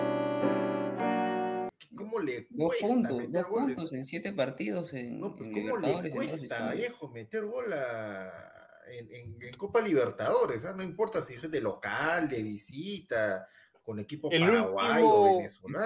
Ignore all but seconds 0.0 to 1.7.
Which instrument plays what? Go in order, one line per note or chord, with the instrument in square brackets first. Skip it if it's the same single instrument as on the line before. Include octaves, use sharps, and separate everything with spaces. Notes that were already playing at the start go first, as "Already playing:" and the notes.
Already playing: [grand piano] B2 G3 C#4 E4 [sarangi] D4
[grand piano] B2 G3 C#4 E4
[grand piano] F#3 A#3 D4 [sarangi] F#4